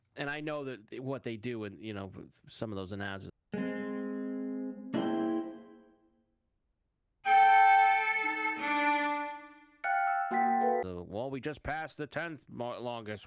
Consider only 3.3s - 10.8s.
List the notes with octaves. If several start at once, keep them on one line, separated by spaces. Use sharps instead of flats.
G#3 C4
A#3 D4 E4 G#4 C5 G5
A4 G5
D#4
D4
F5 G5 F6 F#6 A6 C#7
E6
A#3 F#4 F#5 G5 A6 B6
A4 B4 F5